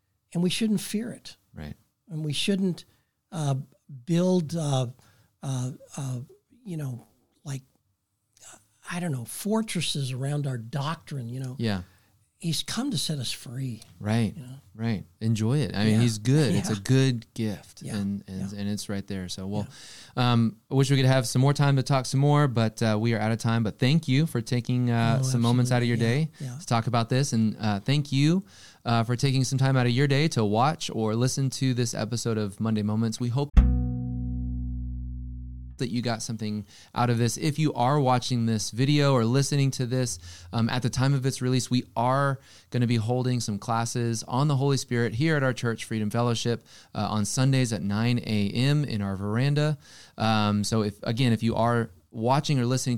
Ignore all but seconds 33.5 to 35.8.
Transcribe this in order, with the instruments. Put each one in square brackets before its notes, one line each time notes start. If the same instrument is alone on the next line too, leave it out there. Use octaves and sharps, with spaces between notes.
[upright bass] B1 B3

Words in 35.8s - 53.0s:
that you got something out of this. If you are watching this video or listening to this um, at the time of its release, we are going to be holding some classes on the Holy Spirit here at our church, Freedom Fellowship, uh, on Sundays at 9 a.m. in our veranda. Um, so, if again, if you are watching or listening